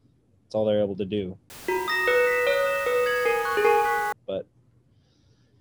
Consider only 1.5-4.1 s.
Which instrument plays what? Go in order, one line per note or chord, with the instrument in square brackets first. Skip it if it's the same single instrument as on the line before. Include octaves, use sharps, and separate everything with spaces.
[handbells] F#4 [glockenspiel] A#5
[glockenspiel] D#6 A#6 E7
[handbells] B4 [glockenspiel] F#6
[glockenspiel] B6 E7
[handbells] C#5 [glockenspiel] D#6
[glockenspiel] A#6 E7
[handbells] B4 [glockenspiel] D#6
[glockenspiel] G#6 C#7 F#7
[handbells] A#4 [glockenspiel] G#5
[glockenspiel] C#6 F#6
[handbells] G#4
[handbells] A#4 [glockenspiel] G#5
[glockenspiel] C#6 F#6 B6